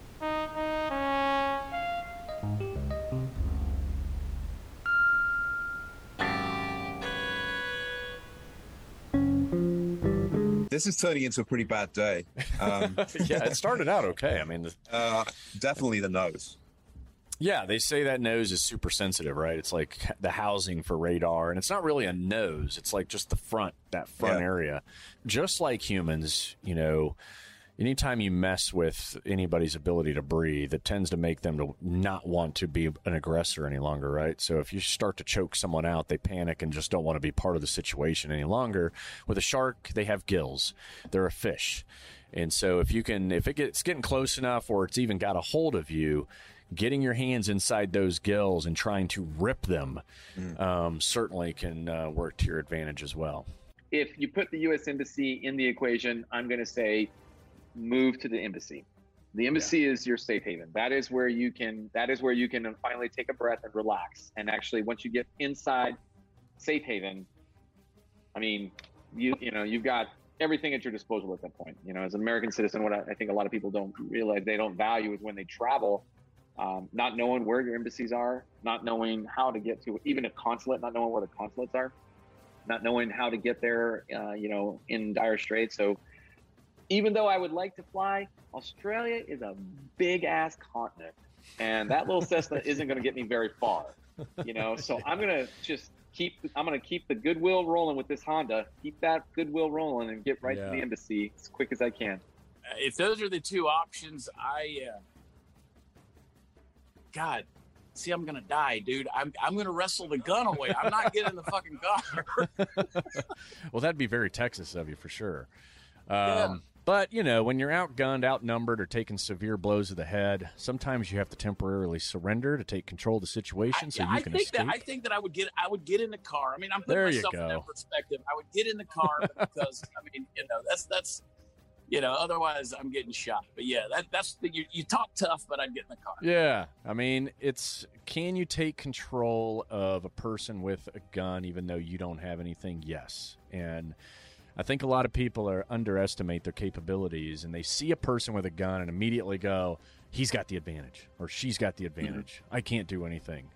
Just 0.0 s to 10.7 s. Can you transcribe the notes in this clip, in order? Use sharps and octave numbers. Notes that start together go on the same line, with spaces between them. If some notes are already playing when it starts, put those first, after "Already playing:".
D#4
D#4
C#4
F5
D#5
G#2
G4
C#2
D#5
C3
F1 C#2
F6
G#1 F#2 G4 A5
B4 C#5
F#1 C#4
F3
G1 E3 G3
D3 G3 G#3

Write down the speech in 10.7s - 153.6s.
This is turning into a pretty bad day. Um, yeah, it started out okay. I mean, the, uh, definitely the nose. Yeah, they say that nose is super sensitive, right? It's like the housing for radar, and it's not really a nose. It's like just the front, that front Yeah. area. Just like humans, you know, anytime you mess with anybody's ability to breathe, it tends to make them to not want to be an aggressor any longer, right? So if you start to choke someone out, they panic and just don't want to be part of the situation any longer. With a shark, they have gills. They're a fish. And so if you can, if it gets getting close enough or it's even got a hold of you, getting your hands inside those gills and trying to rip them um, certainly can uh, work to your advantage as well. if you put the U.S. embassy in the equation, I'm going to say move to the embassy. The embassy is your safe haven. That is where you can. That is where you can finally take a breath and relax. And actually, once you get inside safe haven, I mean, you you know you've got everything at your disposal at that point. You know, as an American citizen, what I, I think a lot of people don't realize they don't value is when they travel, um, not knowing where your embassies are, not knowing how to get to even a consulate, not knowing where the consulates are not knowing how to get there, uh, you know, in dire straits. So even though I would like to fly, Australia is a big ass continent, and that little Cessna isn't going to get me very far, you know. So I'm going to just keep. I'm going to keep the goodwill rolling with this Honda. Keep that goodwill rolling and get right Yeah. to the embassy as quick as I can. Uh, if those are the two options, I, uh, God, see, I'm gonna die, dude. I'm I'm gonna wrestle the gun away. I'm not getting the fucking car. Well, that'd be very Texas of you for sure. Um, But, you know, when you're outgunned, outnumbered, or taking severe blows to the head, sometimes you have to temporarily surrender to take control of the situation so Yeah, you I can think escape. that I think that I would get I would get in the car. I mean, I'm putting There myself in that perspective. I would get in the car because I mean, you know, that's that's you know, otherwise I'm getting shot. But yeah, that that's the, you, you talk tough, but I'd get in the car. Yeah, I mean, it's can you take control of a person with a gun even though you don't have anything? Yes. And I think a lot of people are underestimate their capabilities and they see a person with a gun and immediately go, he's got the advantage or she's got the advantage. I can't do anything.